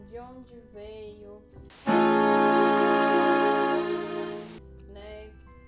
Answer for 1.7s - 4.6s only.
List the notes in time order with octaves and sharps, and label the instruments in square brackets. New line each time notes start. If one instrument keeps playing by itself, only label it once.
[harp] A2 E3 A3 [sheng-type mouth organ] C#4 [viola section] D#4 F4 G#4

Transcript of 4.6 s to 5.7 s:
Né?